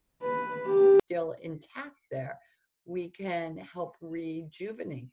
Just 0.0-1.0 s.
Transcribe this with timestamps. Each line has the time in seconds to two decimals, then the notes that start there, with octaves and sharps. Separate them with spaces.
0.22 B4
0.66 G4